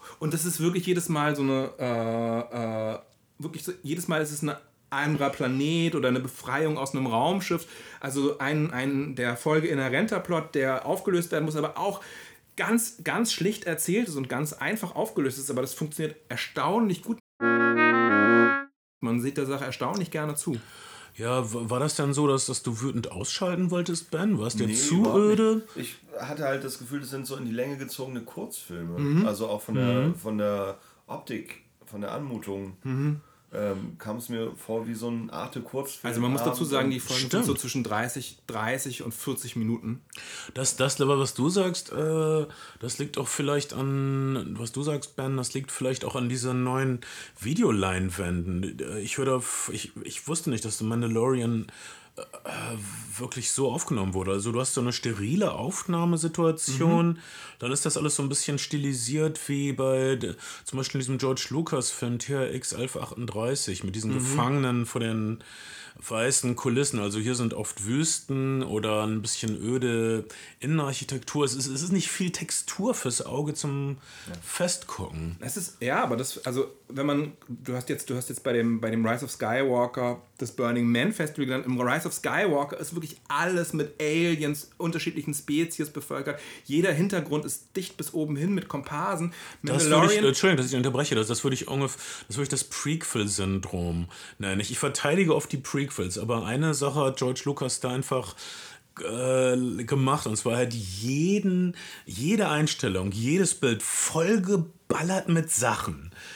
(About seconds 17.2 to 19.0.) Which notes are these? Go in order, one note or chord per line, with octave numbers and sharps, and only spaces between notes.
A#2 C#4
C#4
D#4
C4
G#2 C#4
A#2